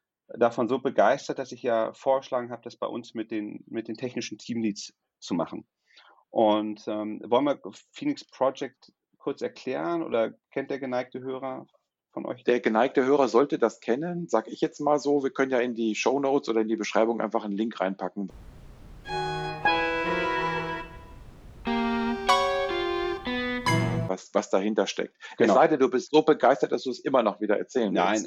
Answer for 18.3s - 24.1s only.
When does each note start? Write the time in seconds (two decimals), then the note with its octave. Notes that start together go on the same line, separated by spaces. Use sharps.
19.07 D#3 F#4 G#5
19.65 E4 B4 G#5
20.05 F3 F#4 A#4 B4
20.34 E3
21.67 A#3 G4
22.29 C#5 F#5 B5 C#6
22.70 F4
23.27 B3
23.66 F#2 A#2 E3 B5 G#6 C7